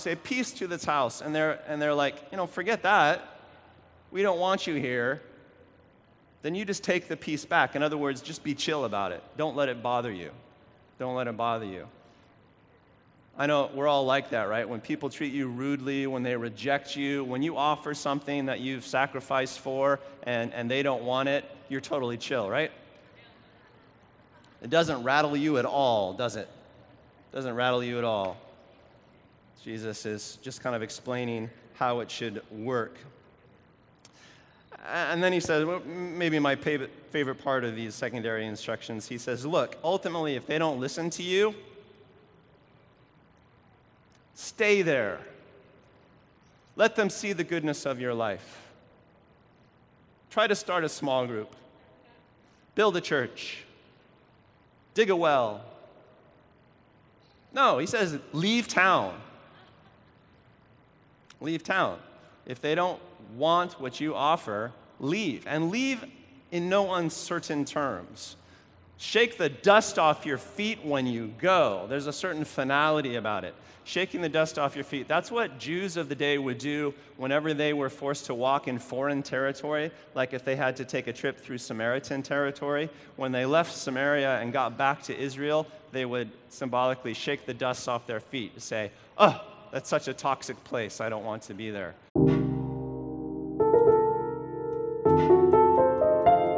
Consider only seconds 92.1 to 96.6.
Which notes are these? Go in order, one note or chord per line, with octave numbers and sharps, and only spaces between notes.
C2 C3 D#3
A4
A#4
A4
F2 D#3 A4
F#4
A4
C5
D#5
F5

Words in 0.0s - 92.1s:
say, peace to this house. And they're, and they're like, you know, forget that. We don't want you here. Then you just take the peace back. In other words, just be chill about it. Don't let it bother you. Don't let it bother you. I know we're all like that, right? When people treat you rudely, when they reject you, when you offer something that you've sacrificed for and, and they don't want it, you're totally chill, right? It doesn't rattle you at all, does it doesn't rattle you at all. Jesus is just kind of explaining how it should work. And then he says, well, maybe my favorite part of these secondary instructions, he says, look, ultimately, if they don't listen to you, Stay there. Let them see the goodness of your life. Try to start a small group. Build a church. Dig a well. No, he says, leave town. Leave town. If they don't want what you offer, leave. And leave in no uncertain terms. Shake the dust off your feet when you go. There's a certain finality about it shaking the dust off your feet. That's what Jews of the day would do whenever they were forced to walk in foreign territory, like if they had to take a trip through Samaritan territory. When they left Samaria and got back to Israel, they would symbolically shake the dust off their feet to say, Oh, that's such a toxic place. I don't want to be there.